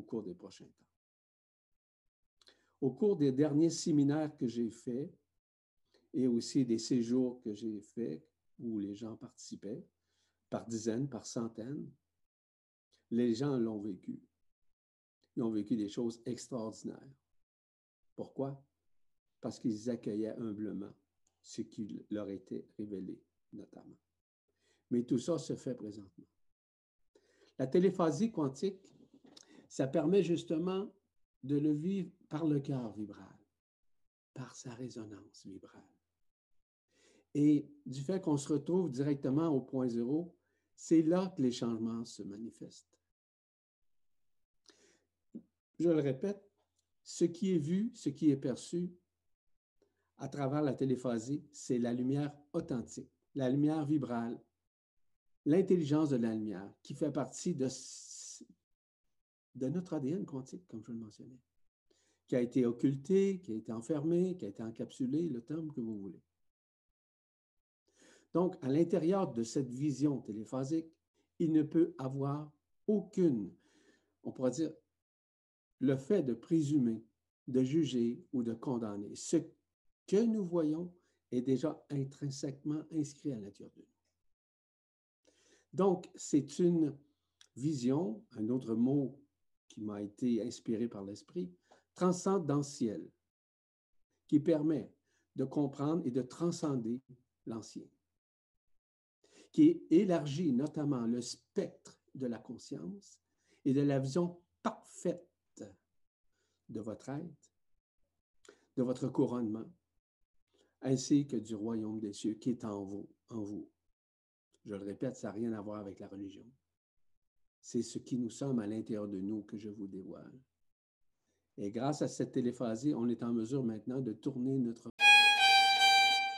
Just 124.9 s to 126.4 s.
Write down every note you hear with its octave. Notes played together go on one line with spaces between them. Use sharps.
G#5
G5
G5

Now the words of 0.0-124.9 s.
cours des prochains temps. Au cours des derniers séminaires que j'ai faits et aussi des séjours que j'ai faits où les gens participaient, par dizaines, par centaines, les gens l'ont vécu. Ils ont vécu des choses extraordinaires. Pourquoi? Parce qu'ils accueillaient humblement ce qui leur était révélé, notamment. Mais tout ça se fait présentement. La téléphasie quantique, ça permet justement de le vivre par le cœur vibral, par sa résonance vibrale. Et du fait qu'on se retrouve directement au point zéro, c'est là que les changements se manifestent. Je le répète, ce qui est vu, ce qui est perçu à travers la téléphasie, c'est la lumière authentique, la lumière vibrale, l'intelligence de la lumière qui fait partie de, notre ADN quantique, comme je le mentionnais, qui a été occulté, qui a été enfermé, qui a été encapsulé, le terme que vous voulez. Donc, à l'intérieur de cette vision téléphasique, il ne peut avoir aucune, on pourrait dire, le fait de présumer, de juger ou de condamner. Ce que nous voyons est déjà intrinsèquement inscrit à l'intérieur de nous. Donc, c'est une vision, un autre mot qui m'a été inspiré par l'esprit, transcendentielle, qui permet de comprendre et de transcender l'ancien, qui élargit notamment le spectre de la conscience et de la vision parfaite de votre être, de votre couronnement, ainsi que du royaume des cieux qui est en vous. Je le répète, ça n'a rien à voir avec la religion. C'est ce qui nous sommes à l'intérieur de nous que je vous dévoile. Et grâce à cette téléphasie, on est en mesure maintenant de tourner notre